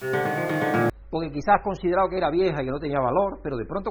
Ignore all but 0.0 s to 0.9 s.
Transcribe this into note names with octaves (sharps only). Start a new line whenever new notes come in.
C3
D3
D#3
F3
D#3
D3
A#2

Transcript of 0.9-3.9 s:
porque quizás has considerado que era vieja y que no tenía valor, pero de pronto